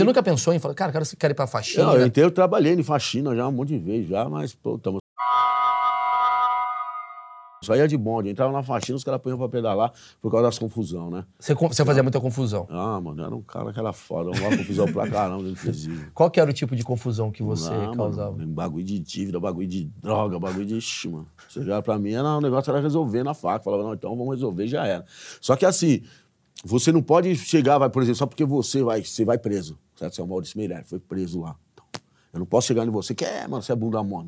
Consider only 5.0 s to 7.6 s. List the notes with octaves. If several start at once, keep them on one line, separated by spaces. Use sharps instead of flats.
F5 F#5 B5 C#6 D#6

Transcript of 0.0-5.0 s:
Você nunca pensou em falar, cara, eu quero, quero ir pra faxina? Não, eu inteiro trabalhei em faxina já um monte de vezes, já, mas, pô, tamo,